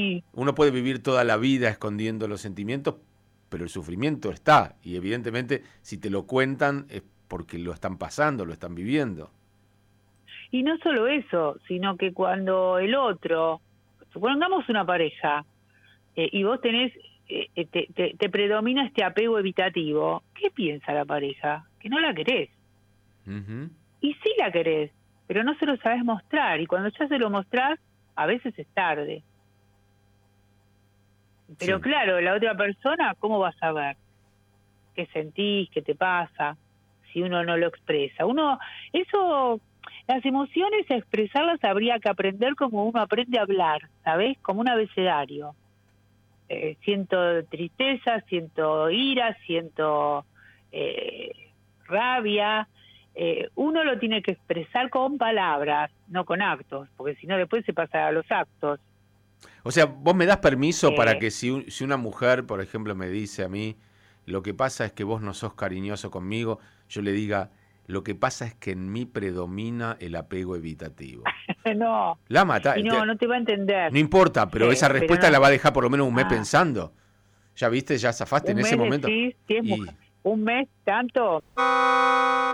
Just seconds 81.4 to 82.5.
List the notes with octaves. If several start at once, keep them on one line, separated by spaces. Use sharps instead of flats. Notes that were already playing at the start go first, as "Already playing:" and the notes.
C4 B4 C#6 D#6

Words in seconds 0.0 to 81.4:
uno puede vivir toda la vida escondiendo los sentimientos, pero el sufrimiento está. Y evidentemente, si te lo cuentan, es porque lo están pasando, lo están viviendo. Y no solo eso, sino que cuando el otro, supongamos una pareja, eh, y vos tenés, eh, eh, te, te, predomina este apego evitativo, ¿qué piensa la pareja? Que no la querés. Y sí la querés, pero no se lo sabes mostrar. Y cuando ya se lo mostrás, a veces es tarde. Pero claro, la otra persona, ¿cómo vas a ver? ¿Qué sentís? ¿Qué te pasa? Si uno no lo expresa. Uno, eso, las emociones, expresarlas habría que aprender como uno aprende a hablar, ¿sabés? Como un abecedario. Eh, siento tristeza, siento ira, siento eh, rabia. Eh, uno lo tiene que expresar con palabras, no con actos, porque si no después se pasa a los actos. O sea, vos me das permiso para que si, si una mujer, por ejemplo, me dice a mí, lo que pasa es que vos no sos cariñoso conmigo, yo le diga, lo que pasa es que en mí predomina el apego evitativo. no. La mata. No, no te va a entender. No importa, pero esa respuesta la va a dejar por lo menos un mes ah. pensando. Ya viste, ya zafaste en ese momento. Sí, un mes tanto.